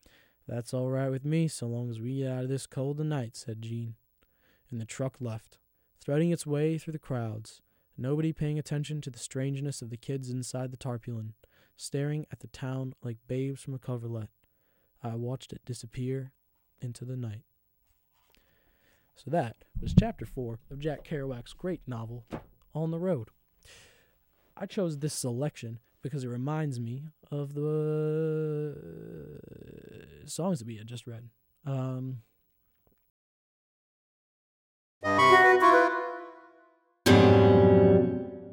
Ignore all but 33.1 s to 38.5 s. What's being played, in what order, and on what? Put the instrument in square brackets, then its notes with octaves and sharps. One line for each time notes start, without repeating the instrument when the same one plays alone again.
[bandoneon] G2 D#5
C3 B5 C#6
[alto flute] F#4
[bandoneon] B4
[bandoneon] E4 F4 [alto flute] C#6
[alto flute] B4
[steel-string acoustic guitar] F2 G#2 B2 F#3 G3 C#4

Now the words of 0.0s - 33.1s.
That's all right with me, so long as we get out of this cold tonight, said Gene. And the truck left, threading its way through the crowds, nobody paying attention to the strangeness of the kids inside the tarpaulin, staring at the town like babes from a coverlet. I watched it disappear into the night. So that was chapter four of Jack Kerouac's great novel, On the Road. I chose this selection because it reminds me of the songs that we had just read. Um,